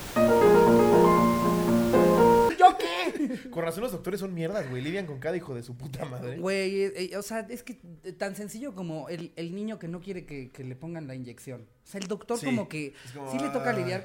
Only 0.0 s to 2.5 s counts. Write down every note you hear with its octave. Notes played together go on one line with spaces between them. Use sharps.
A#2 D#5
A#4
F3 G#3 G#4
A#4
A#2 A#4
G#4
F3 G#3 A#4
C6
A#2
F3 G#3
A#2
F3 G#3 C5
A#2 A#4